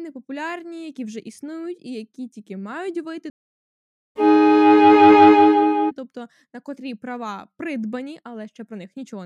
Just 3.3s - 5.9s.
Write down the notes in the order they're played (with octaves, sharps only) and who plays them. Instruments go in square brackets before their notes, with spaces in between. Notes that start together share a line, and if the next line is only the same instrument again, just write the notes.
[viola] D#4 G#4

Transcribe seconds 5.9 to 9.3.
тобто на котрі права придбані, але ще про них нічого